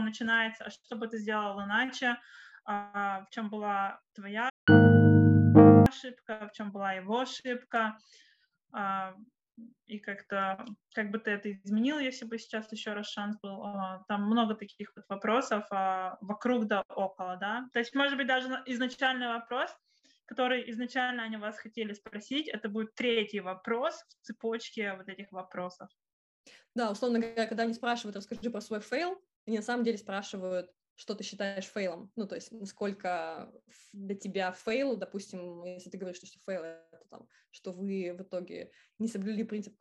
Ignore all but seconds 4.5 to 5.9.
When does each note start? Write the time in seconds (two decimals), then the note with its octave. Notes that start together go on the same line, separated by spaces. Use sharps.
4.68 G#2 D#3 A#3 F#6
5.55 G#2 D#3 A#3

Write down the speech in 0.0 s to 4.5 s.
начинается, а что бы ты сделал иначе, а, в чем была твоя